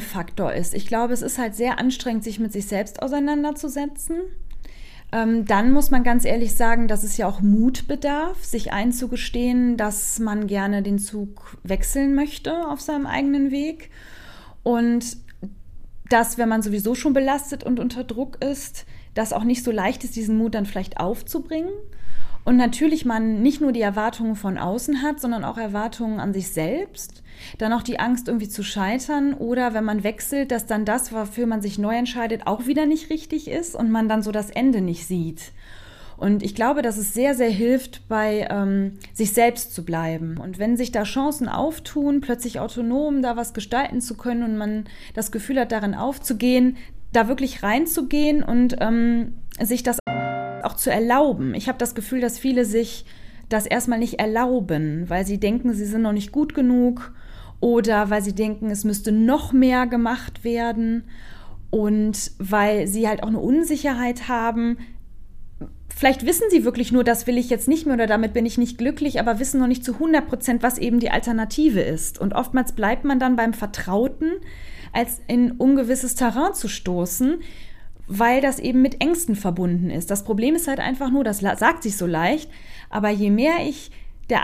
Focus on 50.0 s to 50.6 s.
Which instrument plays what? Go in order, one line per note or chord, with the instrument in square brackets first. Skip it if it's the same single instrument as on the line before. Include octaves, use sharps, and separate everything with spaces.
[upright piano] C2 F5